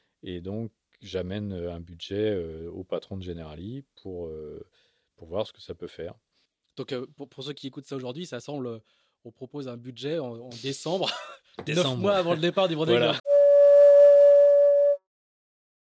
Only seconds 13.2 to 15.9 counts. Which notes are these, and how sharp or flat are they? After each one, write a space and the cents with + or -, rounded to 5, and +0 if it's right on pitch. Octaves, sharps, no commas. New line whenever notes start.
D5 -45